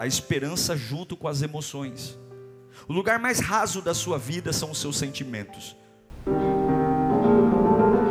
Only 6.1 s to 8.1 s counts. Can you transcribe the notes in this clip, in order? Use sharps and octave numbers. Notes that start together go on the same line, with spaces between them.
C3 D#3 G3
C3 D#3
A#2 F3 G#3
G#3 A#3
G3
A#2 F3 G#3
G3 A3
G#3 A#3
F3 A3 B3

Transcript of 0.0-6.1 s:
A esperança junto com as emoções. O lugar mais raso da sua vida são os seus sentimentos.